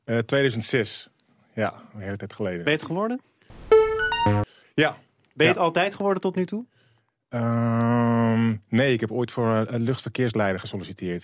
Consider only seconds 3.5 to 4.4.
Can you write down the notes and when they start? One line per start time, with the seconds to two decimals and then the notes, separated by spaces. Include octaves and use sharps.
3.72 A4
3.99 F#6
4.12 A#5
4.26 G#2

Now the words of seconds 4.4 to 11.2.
Ja. Ben je het altijd geworden tot nu toe? Um, nee, ik heb ooit voor een luchtverkeersleider gesolliciteerd.